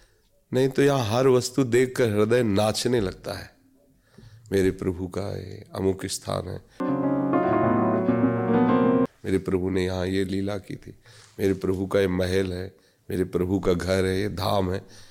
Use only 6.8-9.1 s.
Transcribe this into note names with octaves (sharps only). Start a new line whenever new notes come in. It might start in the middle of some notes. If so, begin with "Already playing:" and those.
Already playing: F#3 C4 D4
C#3
C#3 C#4 D#4
F#3
F#3 D#4 F4
E4 F#4
A2 D#4 F4
A2 B3
F#3
F#3
A#2
A#2
F#3
A#3
F3 B3
C3 A#3 C4
C3 A#3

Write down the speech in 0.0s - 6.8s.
नहीं तो यहाँ हर वस्तु देखकर हृदय नाचने लगता है। मेरे प्रभु का ये अमुक स्थान है।